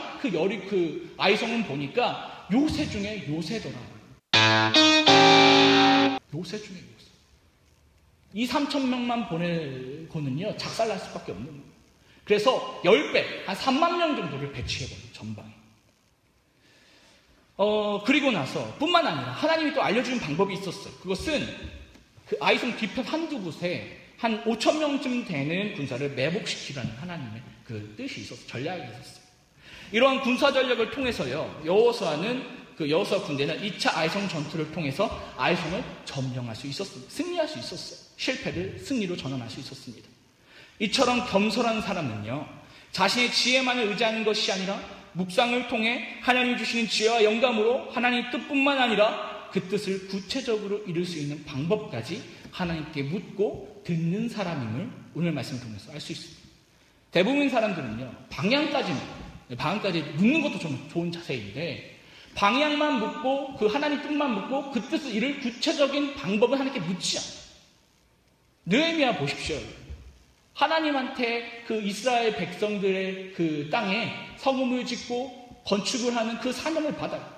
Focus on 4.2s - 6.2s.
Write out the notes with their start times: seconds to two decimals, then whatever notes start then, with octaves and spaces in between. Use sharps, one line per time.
4.35 A2
4.76 D#4
5.08 C#4 G4